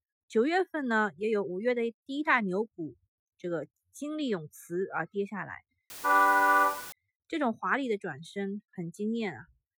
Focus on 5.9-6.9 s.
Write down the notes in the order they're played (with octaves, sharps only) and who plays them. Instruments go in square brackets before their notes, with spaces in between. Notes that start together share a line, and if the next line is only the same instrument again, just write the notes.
[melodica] D4 G4 B4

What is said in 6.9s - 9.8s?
这种华丽的转身很惊艳啊。